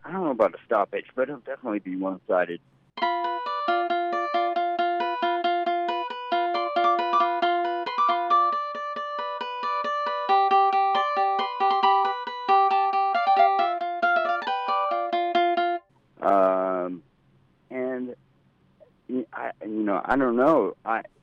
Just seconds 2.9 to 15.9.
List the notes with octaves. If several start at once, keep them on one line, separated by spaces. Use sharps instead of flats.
C6
F4 B5
B4
D5
F4
F4
D5
F4
F4
F4
B4
F4
F4
F4
B4
B4
F4
D5 C6
F4
D6
B4
D6
F4
F4 C6
B4
B4 C6
D6
F4 C6
D5 D6
D5
D5
D5
B4
B4
D5
D5
B4
G4
G4
G4
D5 C6
G4
B4 C6
G4
C6
G4 B5
B4
B4
G4
G4 A5
G4
D5 F5
G5
G4 F5
F4 E5
F4
F4 F5
E5
D5 F5
A5
B4 G5
D5
F4
F4
F4
F4